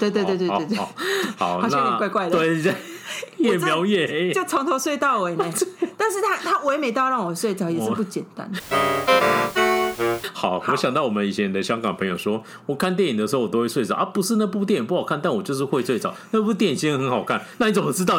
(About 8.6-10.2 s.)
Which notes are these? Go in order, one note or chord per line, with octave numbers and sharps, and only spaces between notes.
G2 C#3 G3 D#5 E5
F3 G3 G#3 C4 F5
A#2 D3 F3 G3 A3
A3 F#4
A#2